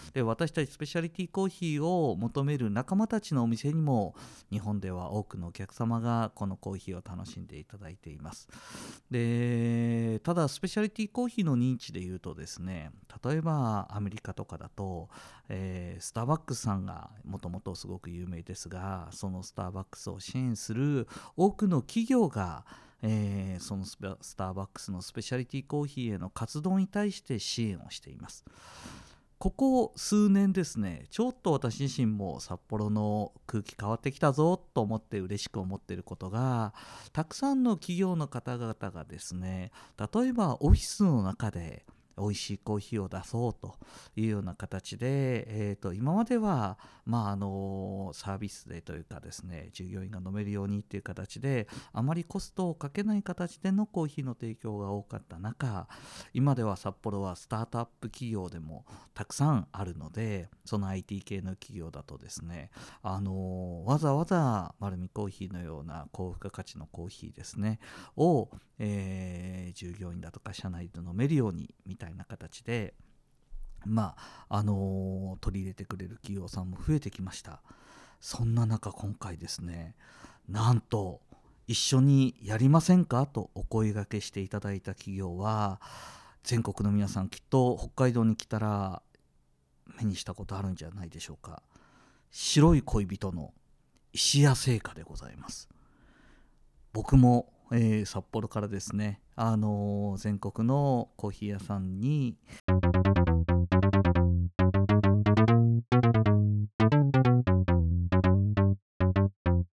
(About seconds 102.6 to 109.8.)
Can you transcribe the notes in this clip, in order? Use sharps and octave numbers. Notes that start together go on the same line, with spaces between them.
F#2
F2
F#2
G2
F2
E2
F2
F#2
G2
G2
F2
F2
F#2
G2
G#2
G2
G#2
G#2
A2
A#2
B2
A#2
A2
G#2
A2
D3
C#3
C3
B2
F#2
F2
E2
F2
F#2
F#2
G2
G#2
G2
F#2
G2
F2